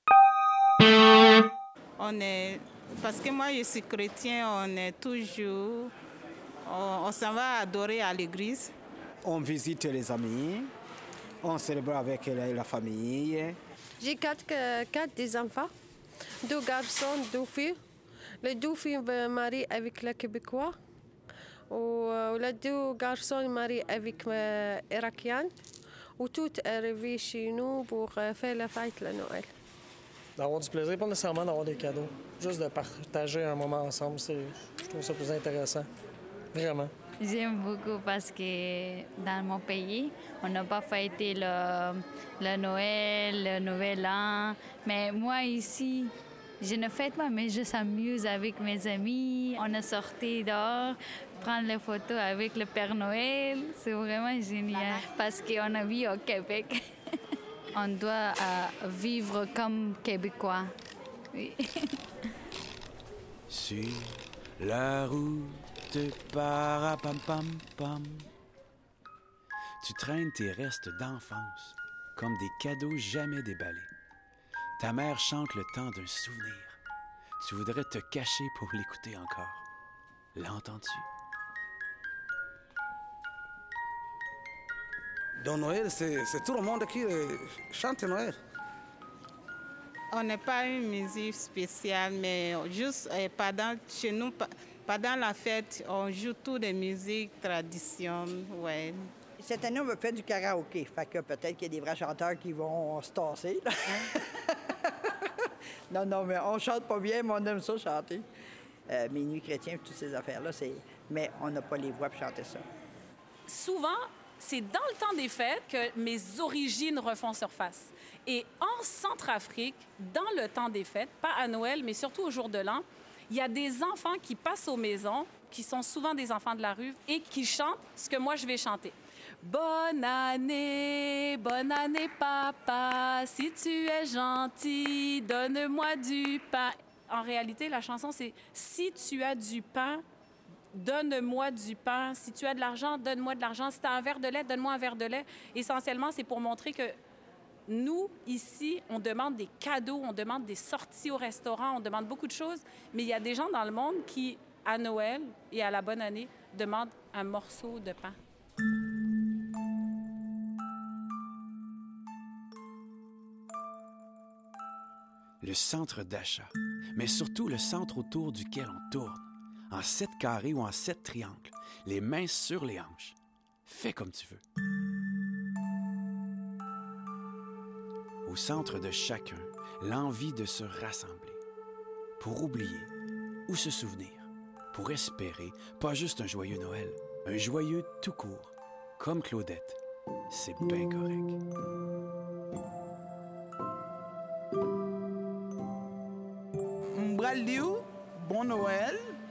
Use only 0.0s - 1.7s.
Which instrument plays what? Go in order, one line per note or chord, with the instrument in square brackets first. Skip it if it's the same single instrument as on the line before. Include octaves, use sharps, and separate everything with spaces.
[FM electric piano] G5 D#6
[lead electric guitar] A3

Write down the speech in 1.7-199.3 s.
on est. Parce que moi, je suis chrétien, on est toujours. On, on s'en va adorer à l'église. On visite les amis, on célèbre avec la, la famille. J'ai quatre, quatre des enfants, deux garçons, deux filles. Les deux filles marient avec le Québécois. Ou, les deux garçons marient avec l'Irakien. Ou tout est arrivé chez nous pour faire la fête le Noël. D'avoir du plaisir, pas nécessairement d'avoir des cadeaux. Juste de partager un moment ensemble, je trouve ça plus intéressant. Vraiment. J'aime beaucoup parce que dans mon pays, on n'a pas fêté le, le Noël, le Nouvel An. Mais moi, ici, je ne fête pas, mais je s'amuse avec mes amis. On est sorti dehors, prendre les photos avec le Père Noël. C'est vraiment génial parce qu'on a vu au Québec. on doit euh, vivre comme Québécois. Oui. Sur la route, pam pam. Tu traînes tes restes d'enfance comme des cadeaux jamais déballés. Ta mère chante le temps d'un souvenir. Tu voudrais te cacher pour l'écouter encore. L'entends-tu? Dans Noël, c'est c'est tout le monde qui euh, chante Noël. On n'est pas une musique spéciale, mais juste euh, pendant, chez nous, pendant la fête, on joue toutes les musiques tradition. Ouais. Cette année, on va faire du karaoké. Fait que peut-être qu'il y a des vrais chanteurs qui vont se tasser. là. non, non, mais on chante pas bien, mais on aime ça chanter. Euh, Minuit chrétien, toutes ces affaires-là, c'est... Mais on n'a pas les voix pour chanter ça. souvent, c'est dans le temps des fêtes que mes origines refont surface. Et en Centrafrique, dans le temps des fêtes, pas à Noël, mais surtout au jour de l'an, il y a des enfants qui passent aux maisons, qui sont souvent des enfants de la rue, et qui chantent ce que moi je vais chanter. Bonne année, bonne année papa, si tu es gentil, donne-moi du pain. En réalité, la chanson, c'est Si tu as du pain, donne-moi du pain. Si tu as de l'argent, donne-moi de l'argent. Si tu as un verre de lait, donne-moi un verre de lait. Essentiellement, c'est pour montrer que nous, ici, on demande des cadeaux, on demande des sorties au restaurant, on demande beaucoup de choses, mais il y a des gens dans le monde qui, à Noël et à la bonne année, demandent un morceau de pain. le centre d'achat, mais surtout le centre autour duquel on tourne, en sept carrés ou en sept triangles, les mains sur les hanches. Fais comme tu veux. Au centre de chacun, l'envie de se rassembler, pour oublier ou se souvenir, pour espérer pas juste un joyeux Noël, un joyeux tout court, comme Claudette. C'est bien correct. Bon Noël,